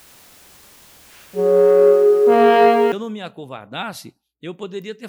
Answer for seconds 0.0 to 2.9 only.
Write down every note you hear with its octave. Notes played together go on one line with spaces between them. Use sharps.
F#3 G#4
A#3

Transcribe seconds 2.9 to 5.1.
eu não me acovardasse, eu poderia ter